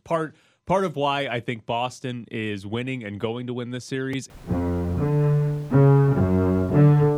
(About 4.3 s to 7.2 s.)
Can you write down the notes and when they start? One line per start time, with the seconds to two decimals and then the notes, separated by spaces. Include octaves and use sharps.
4.49 F2
4.98 D3
5.71 C#3
6.18 F#2
6.74 D3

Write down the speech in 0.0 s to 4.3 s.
Part part of why I think Boston is winning and going to win this series,